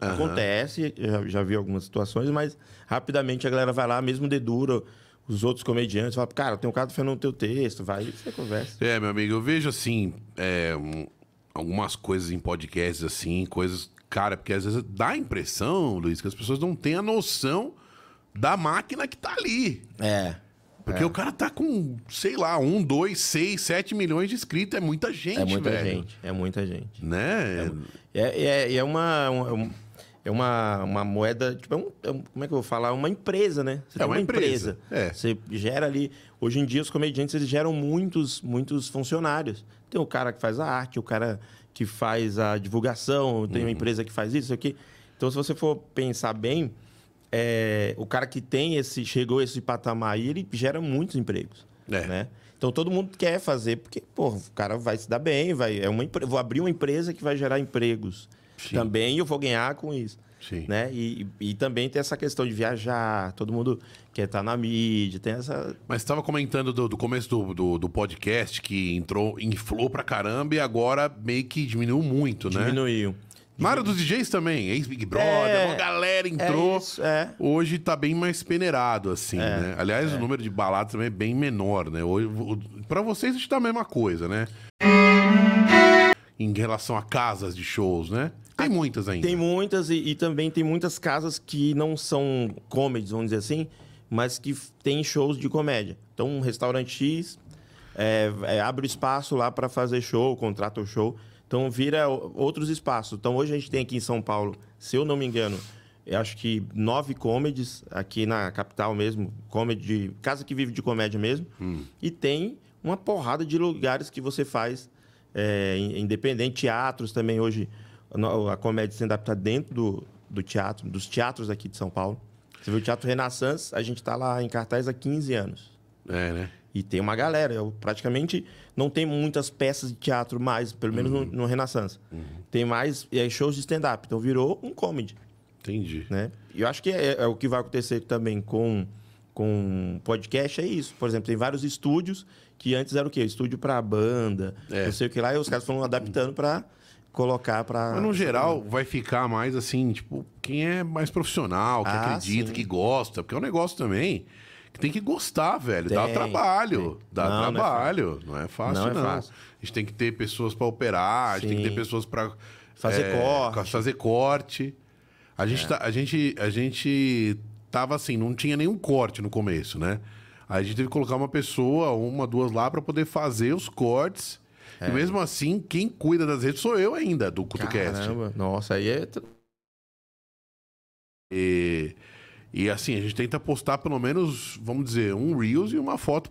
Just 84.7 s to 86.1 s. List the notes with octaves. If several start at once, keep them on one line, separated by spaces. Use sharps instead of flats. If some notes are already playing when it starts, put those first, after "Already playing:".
G3 G#4
G3 A3
E4 F#4